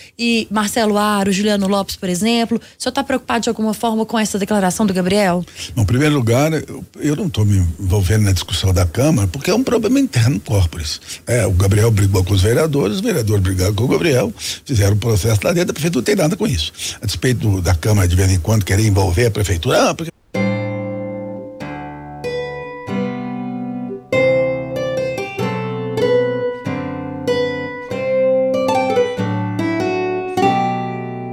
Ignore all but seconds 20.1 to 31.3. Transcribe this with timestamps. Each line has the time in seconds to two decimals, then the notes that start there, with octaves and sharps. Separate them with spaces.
20.34 A2 G3 D4 C5
21.60 D2 D3 A3
22.24 B4
22.87 C3 G3 B3
24.12 D2 C3 E3 C5
24.76 D5
24.97 C5
25.18 G4
25.38 B2 F#3 A3 C4 A4
25.97 A4
26.01 B4
26.65 F#2 D3 A3 C4
27.27 B4
27.90 C3 G3 C4 C5
28.54 D5
28.68 A5
28.75 G5
28.90 A4
28.96 B4
29.17 A2 F#3 A3 D4
29.59 E4
29.80 F#4
30.37 F#4
30.42 B2 F#3 A3 G4